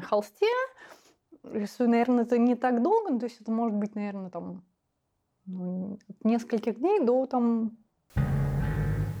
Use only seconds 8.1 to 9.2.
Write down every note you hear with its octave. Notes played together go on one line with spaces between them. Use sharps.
E1 D2 C#3 G#3
G#1 F#2 D3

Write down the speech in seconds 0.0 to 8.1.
холсте рисую, наверное, это не так долго, то есть это может быть, наверное, там ну, от нескольких дней до там